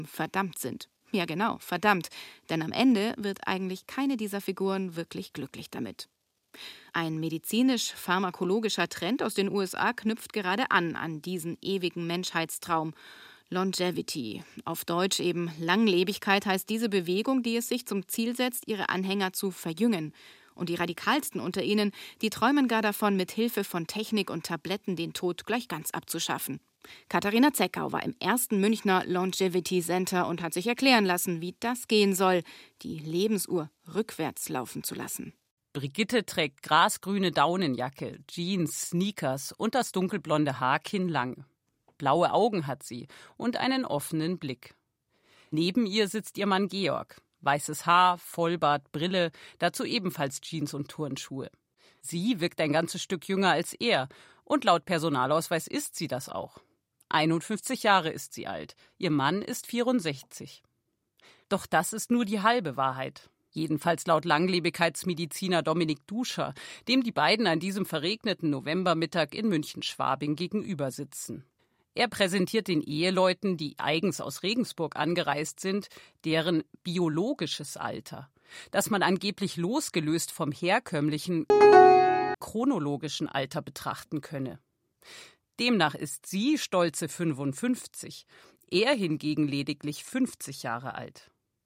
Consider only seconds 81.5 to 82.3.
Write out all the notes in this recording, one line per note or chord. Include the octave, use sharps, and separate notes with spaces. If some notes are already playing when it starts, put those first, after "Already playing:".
Already playing: G#4
G#4
F#4